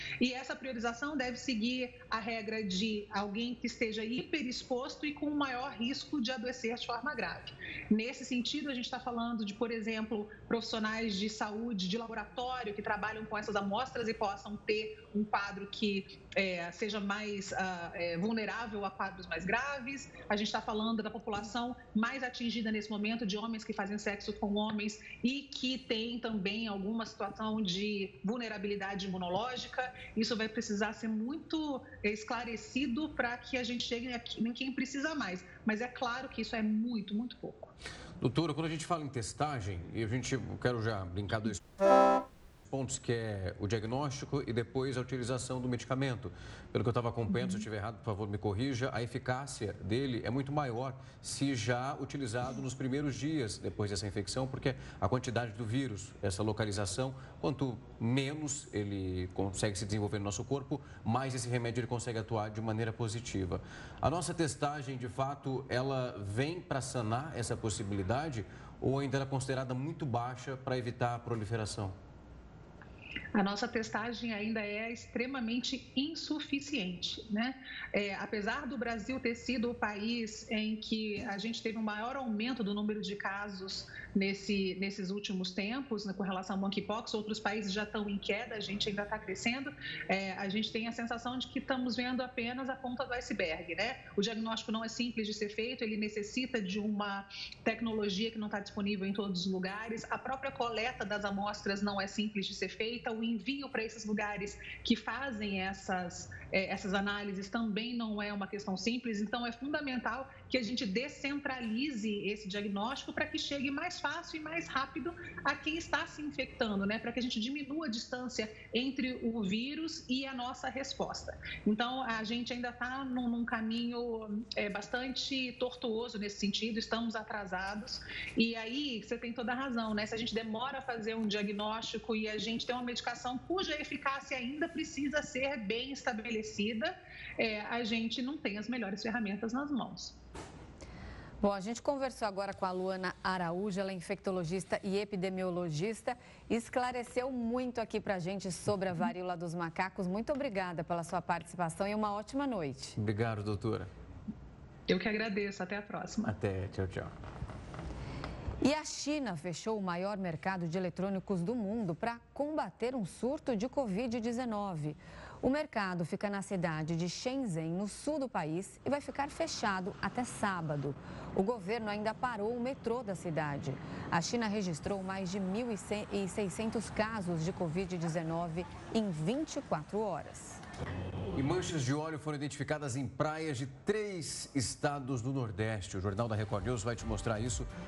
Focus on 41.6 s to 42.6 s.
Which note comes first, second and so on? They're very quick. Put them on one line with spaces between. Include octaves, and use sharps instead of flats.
G3 E4 C4